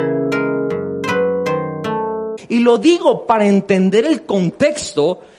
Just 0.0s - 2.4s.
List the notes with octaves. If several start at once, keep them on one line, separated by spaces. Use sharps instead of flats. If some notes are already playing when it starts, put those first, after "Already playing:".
Already playing: C#3 E3 A#3 E4
G#3 A#4
F#2
F#3 B4 C5
D#3 C5
A3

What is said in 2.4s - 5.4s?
Y lo digo para entender el contexto